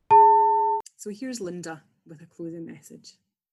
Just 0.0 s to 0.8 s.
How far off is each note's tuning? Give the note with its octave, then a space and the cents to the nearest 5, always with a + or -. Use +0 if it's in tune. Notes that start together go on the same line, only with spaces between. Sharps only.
G#4 +5 A5 +30